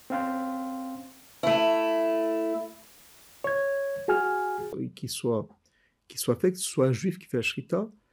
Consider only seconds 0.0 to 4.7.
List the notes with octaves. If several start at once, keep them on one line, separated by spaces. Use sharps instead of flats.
C4 C#4 F5 G5 C6
A3 E4
C#5 G#6
F#4 G#4 G#5 F6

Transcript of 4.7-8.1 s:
qu'il soit, qu'il soit fait, que ce soit un juif qui fait la shrita,